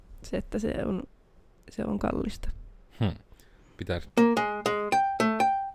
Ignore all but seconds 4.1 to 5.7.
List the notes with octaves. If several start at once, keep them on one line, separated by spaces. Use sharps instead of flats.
A#3
G#3
G#3
G5
A3
G5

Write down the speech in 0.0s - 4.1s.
se, että se on, se on kallista. Hmm. Pitäisi